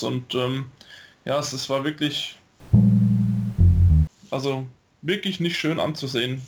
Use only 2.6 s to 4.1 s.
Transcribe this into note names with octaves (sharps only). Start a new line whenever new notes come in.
A#2 F3 G3 G#3
F#1 F2 F3
D#2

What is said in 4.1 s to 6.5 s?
also wirklich nicht schön anzusehen.